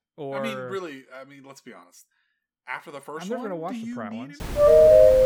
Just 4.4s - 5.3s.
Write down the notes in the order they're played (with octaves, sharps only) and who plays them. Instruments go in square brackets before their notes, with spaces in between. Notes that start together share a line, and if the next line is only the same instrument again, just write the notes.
[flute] D5
[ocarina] A#4 [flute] D#5
[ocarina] C5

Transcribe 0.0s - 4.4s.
Or I mean, really. I mean, let's be honest. After the 1st I'm never one, gonna watch do the you need ones.